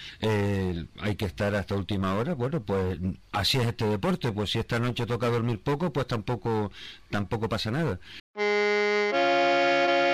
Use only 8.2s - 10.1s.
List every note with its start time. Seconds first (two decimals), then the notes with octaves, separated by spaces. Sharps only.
8.38 G#3
9.12 C#4 F4
9.87 C#4 F4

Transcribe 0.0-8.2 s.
eh, hay que estar hasta última hora. Bueno, pues así es este deporte. Pues si esta noche toca dormir poco, pues tampoco tampoco pasa nada.